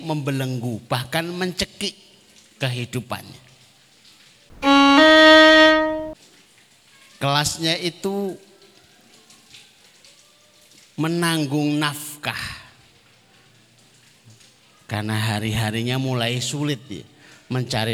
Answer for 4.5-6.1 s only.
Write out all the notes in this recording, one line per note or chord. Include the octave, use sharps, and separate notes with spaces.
C#4
D#4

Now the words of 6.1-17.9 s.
Kelasnya itu menanggung nafkah. Karena hari-harinya mulai sulit ya. Mencari